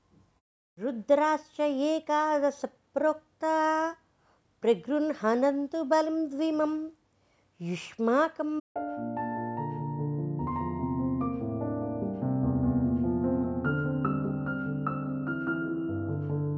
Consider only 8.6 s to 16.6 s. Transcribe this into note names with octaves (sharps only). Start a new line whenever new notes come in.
D4 F5
A#2
A#2 A5
A#2
D3 A#5
D3
D3
F3
E2 A#5
C6
F3 A#5
C3
C4
A#3 D6
A2
D4
A#3
G3
C3
E2
E2
A#2
F3
C4
C4
D3 F6
C4
G3 E6
G3
C4 F6
D3
C4 E6
C4
E3 F6
E3 F6
E3
G2
D3
D3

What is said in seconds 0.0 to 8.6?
रुद्राश्च एकादशप्रोक्ता बलिं द्विमं युष्माकं